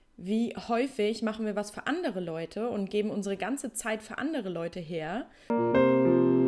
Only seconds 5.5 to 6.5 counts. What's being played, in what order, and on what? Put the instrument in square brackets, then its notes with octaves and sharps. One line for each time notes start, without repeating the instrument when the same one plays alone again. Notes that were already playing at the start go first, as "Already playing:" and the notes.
Already playing: [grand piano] A#3 D5
[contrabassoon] A#2
[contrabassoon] C3 [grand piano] C5
[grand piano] F3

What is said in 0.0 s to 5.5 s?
wie häufig machen wir was für andere Leute und geben unsere ganze Zeit für andere Leute her,